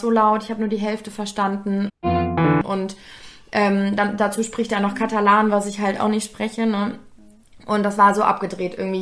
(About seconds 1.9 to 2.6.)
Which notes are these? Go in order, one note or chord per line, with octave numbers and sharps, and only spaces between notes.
F2 E3 B3 F4
E3
D3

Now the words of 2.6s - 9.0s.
Und ähm, dann dazu spricht er noch Katalan, was ich halt auch nicht spreche. Ne? Und das war so abgedreht irgendwie.